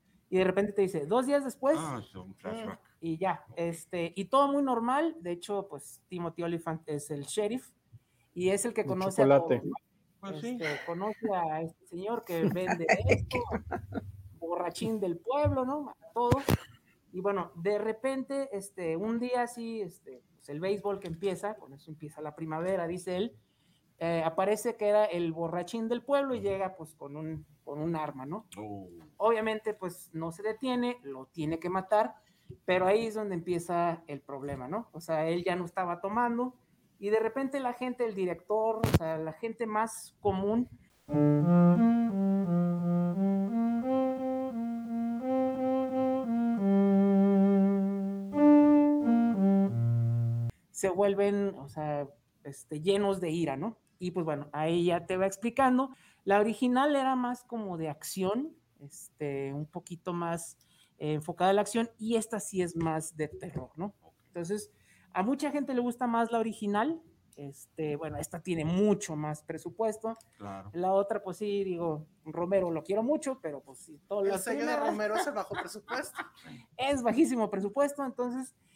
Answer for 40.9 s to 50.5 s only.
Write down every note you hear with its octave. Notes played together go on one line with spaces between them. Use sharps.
D3
F3
A#3
G3
F3
F3
G3
A#3
C4
C4
A#3
A#3
C4
C4
C4
A#3
G3
D4
A#3
G3
A#2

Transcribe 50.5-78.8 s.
se vuelven, o sea, este, llenos de ira, ¿no? Y pues bueno, ahí ya te va explicando. La original era más como de acción, este, un poquito más eh, enfocada a la acción y esta sí es más de terror, ¿no? Entonces, a mucha gente le gusta más la original. Este, bueno, esta tiene mucho más presupuesto. claro. La otra, pues sí, digo, Romero lo quiero mucho, pero pues sí, todo El lo sello de Romero es el bajo presupuesto. es bajísimo presupuesto, entonces